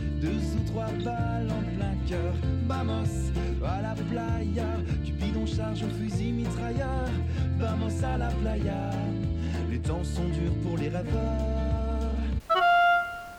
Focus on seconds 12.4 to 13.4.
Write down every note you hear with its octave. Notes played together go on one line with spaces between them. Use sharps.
E5
F#4
F5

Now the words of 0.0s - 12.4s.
deux ou trois balles en plein cœur. Vamos à la playa, charge au fusil mitrailleur. Vamos à la playa, les temps sont durs pour les rêveurs.